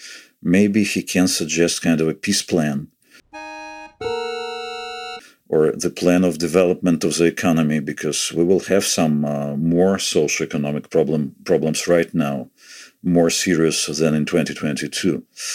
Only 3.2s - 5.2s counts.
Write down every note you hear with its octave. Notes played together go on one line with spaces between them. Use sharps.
D#4 G#5
A4 A#4 F#5 E6 F6